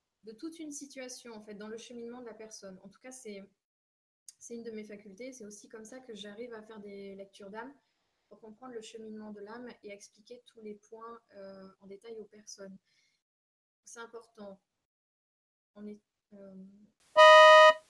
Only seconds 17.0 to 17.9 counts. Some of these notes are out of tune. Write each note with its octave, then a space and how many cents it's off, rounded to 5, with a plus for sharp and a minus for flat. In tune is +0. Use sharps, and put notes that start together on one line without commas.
D#5 +0 B5 +0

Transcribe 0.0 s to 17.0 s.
de toute une situation en fait dans le cheminement de la personne. En tout cas, c'est une de mes facultés. C'est aussi comme ça que j'arrive à faire des lectures d'âme pour comprendre le cheminement de l'âme et expliquer tous les points euh, en détail aux personnes. C'est important. On est, euh,